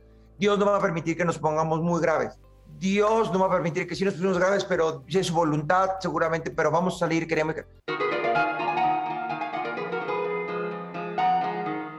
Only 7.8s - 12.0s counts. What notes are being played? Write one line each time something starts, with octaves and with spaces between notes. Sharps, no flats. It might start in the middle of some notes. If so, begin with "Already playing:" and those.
D#3 F#4 A#4
G#4 B4
A#3 F4 A#4 D5
D5 F5
D#3 F5 G#5
A#3 F4 A#5
G#5
F#5 A#5
D#3
A#3 F4
D#3 F5 G#5
F5 G#5
A#3 F4 D#5 F#5
A#4 D5
F2 G#4 B4
F#4 A#4
F3 G#3
G#4 B4
F2
F3 G#3
F2
F3 G#3
F2 F#5 A#5
F3 G#3
D#3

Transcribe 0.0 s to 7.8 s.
Dios no va a permitir que nos pongamos muy graves. Dios no va a permitir que si nos pusimos graves, pero es su voluntad seguramente, pero vamos a salir, queremos